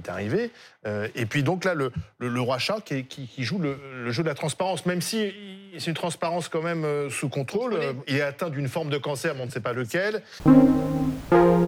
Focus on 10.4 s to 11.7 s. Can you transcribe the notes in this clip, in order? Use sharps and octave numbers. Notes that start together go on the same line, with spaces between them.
D#3 C4 C#4
F3 G#4 A#4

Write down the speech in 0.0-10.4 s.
est arrivé. et puis donc là, le, le, roi Charles qui, qui, joue le, le, jeu de la transparence, même si c'est une transparence quand même sous contrôle. Il est atteint d'une forme de cancer, mais on ne sait pas lequel.